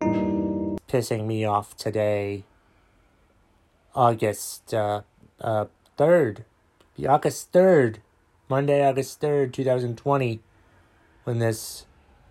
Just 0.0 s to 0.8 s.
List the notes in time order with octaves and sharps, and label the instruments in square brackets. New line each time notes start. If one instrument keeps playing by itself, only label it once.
[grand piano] G2 E3 G3 A#3 [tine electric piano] D#4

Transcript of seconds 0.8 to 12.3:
pissing me off today? August uh, uh, 3rd. August 3rd. Monday, August 3rd, 2020. When this